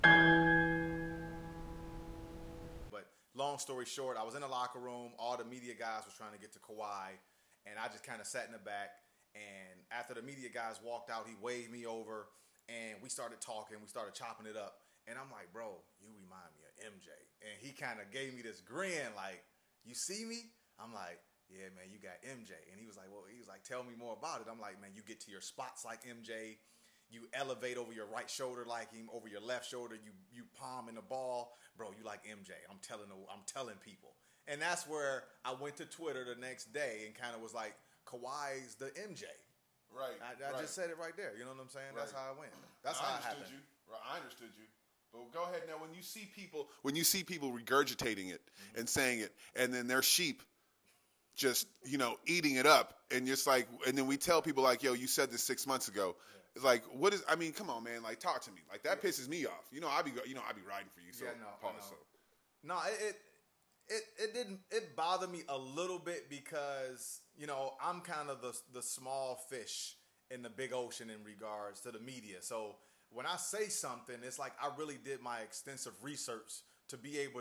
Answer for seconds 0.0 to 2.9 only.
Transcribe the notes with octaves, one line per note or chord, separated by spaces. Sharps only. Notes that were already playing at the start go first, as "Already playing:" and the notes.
E3 G#5 G6 G#6 C7 G7